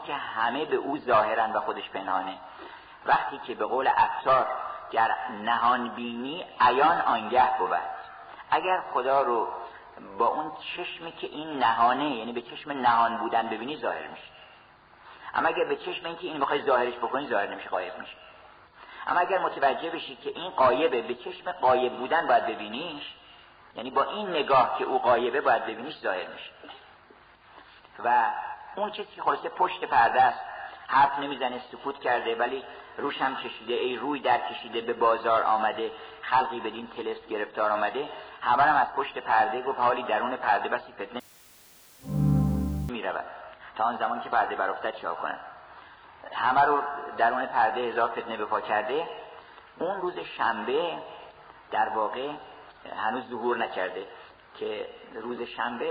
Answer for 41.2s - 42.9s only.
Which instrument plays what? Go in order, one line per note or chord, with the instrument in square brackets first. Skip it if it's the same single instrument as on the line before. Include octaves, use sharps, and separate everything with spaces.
[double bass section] D2 D3 G3 C4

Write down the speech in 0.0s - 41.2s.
که همه به او ظاهرن و خودش پنهانه. وقتی که به قول افسار گر نهان بینی عیان آنگه بود. اگر خدا رو با اون چشمی که این نهانه یعنی به چشم نهان بودن ببینی ظاهر میشه. اما اگر به چشم اینکه این بخوای ظاهرش بکنی ظاهر نمیشه قایب میشه. اما اگر متوجه بشی که این قایبه به چشم قایب بودن باید ببینیش یعنی با این نگاه که او قایبه باید ببینیش ظاهر میشه. و اون کسی که خلاصه پشت پرده است حرف نمی‌زنه سکوت کرده ولی روش هم کشیده ای روی در کشیده به بازار آمده خلقی بدین تلست گرفتار آمده هم از پشت پرده گفت حالی درون پرده بسی فتنه